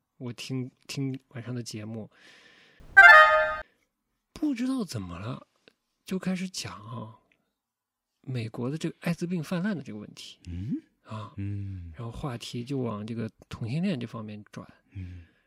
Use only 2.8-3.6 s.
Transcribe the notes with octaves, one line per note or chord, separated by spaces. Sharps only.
G5
F5
A5
D#5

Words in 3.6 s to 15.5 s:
不知道怎么了，就开始讲啊，美国的这个艾滋病泛滥的这个问题。嗯？啊。嗯。然后话题就往这个同性恋这方面转，嗯，